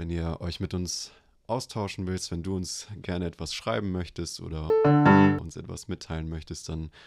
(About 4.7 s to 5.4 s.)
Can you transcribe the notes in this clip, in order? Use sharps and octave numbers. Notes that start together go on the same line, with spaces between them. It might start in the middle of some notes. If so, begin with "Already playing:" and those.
Already playing: A4
D3
G2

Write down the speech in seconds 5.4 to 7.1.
uns etwas mitteilen möchtest, dann